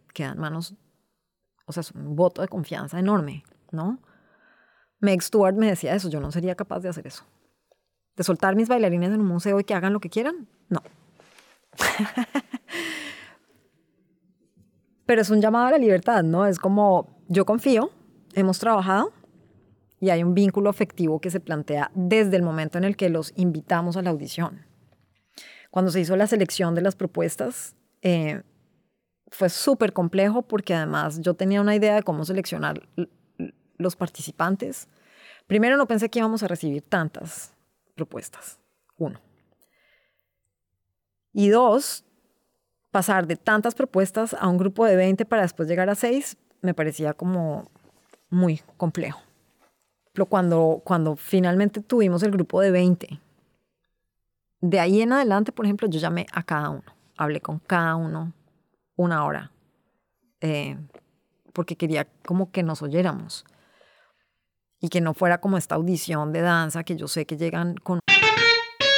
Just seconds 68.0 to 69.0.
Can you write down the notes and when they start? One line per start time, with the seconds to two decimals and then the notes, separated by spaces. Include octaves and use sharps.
68.09 G4
68.22 A4
68.37 A#4
68.81 C#5